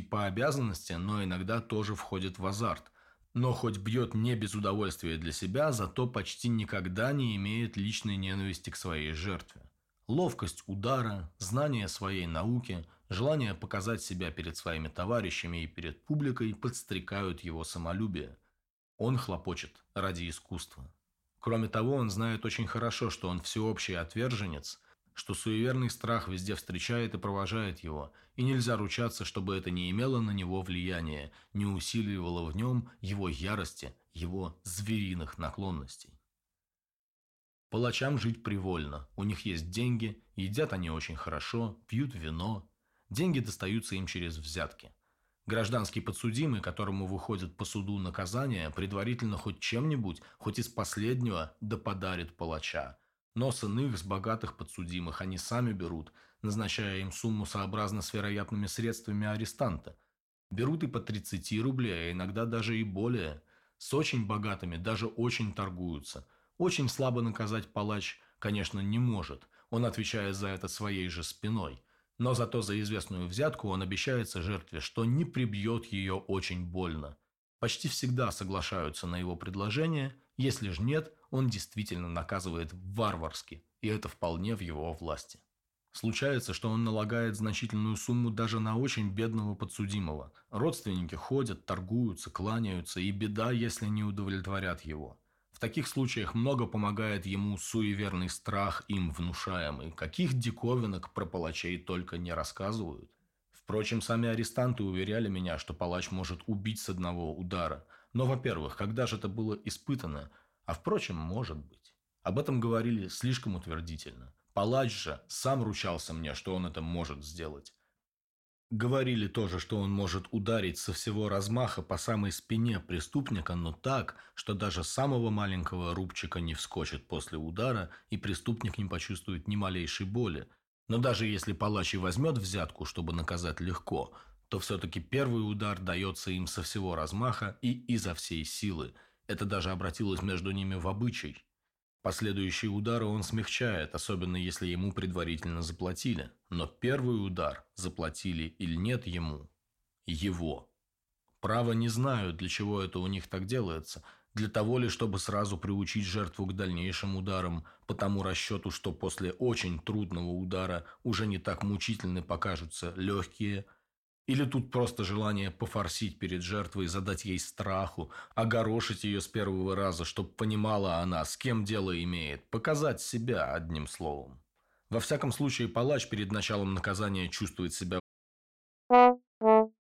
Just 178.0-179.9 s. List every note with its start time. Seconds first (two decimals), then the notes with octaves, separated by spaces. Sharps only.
178.92 B3
179.44 A3